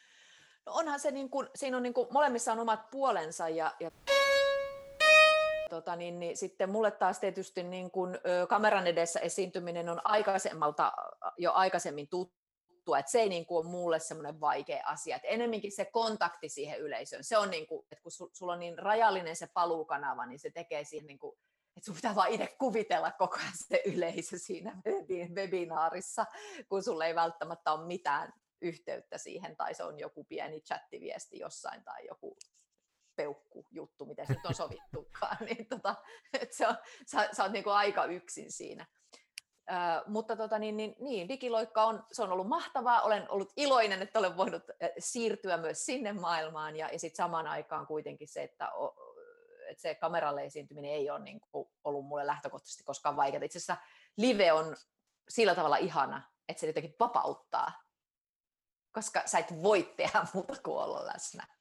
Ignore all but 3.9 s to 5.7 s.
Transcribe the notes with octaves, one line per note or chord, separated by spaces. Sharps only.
C#5
D#5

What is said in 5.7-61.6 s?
tota, niin, niin, sitten mulle taas tietysti niin kuin, kameran edessä esiintyminen on aikaisemmalta jo aikaisemmin tuttua, että se ei niin kuin, ole mulle semmoinen vaikea asia, että enemminkin se kontakti siihen yleisöön, se on niin kuin, että kun sulla on niin rajallinen se paluukanava, niin se tekee siihen niin kuin, että sun pitää vaan itse kuvitella koko ajan se yleisö siinä webinaarissa, kun sulla ei välttämättä ole mitään yhteyttä siihen, tai se on joku pieni chattiviesti jossain, tai joku peukkujuttu, miten se nyt on sovittukaan, niin tota, että se on, sä, sä oot niinku aika yksin siinä. Ö, mutta tota, niin, niin, niin, digiloikka on, se on ollut mahtavaa, olen ollut iloinen, että olen voinut siirtyä myös sinne maailmaan, ja, ja sitten samaan aikaan kuitenkin se, että, o, että se kameralle esiintyminen ei ole niin ollut mulle lähtökohtaisesti koskaan vaikeaa. Itse asiassa live on sillä tavalla ihana, että se jotenkin vapauttaa koska sä et voi tehdä muuta kuin olla läsnä.